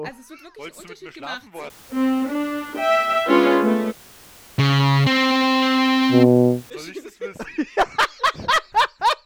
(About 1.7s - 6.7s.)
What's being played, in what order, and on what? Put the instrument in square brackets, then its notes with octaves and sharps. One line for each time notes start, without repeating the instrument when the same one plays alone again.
[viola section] C4
D4
E5 G5
G#3 C#4 D4 F4 B4
A3 B3
[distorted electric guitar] C#3
C4
[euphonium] B2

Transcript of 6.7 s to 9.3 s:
Woher soll ich zwischen- das wissen?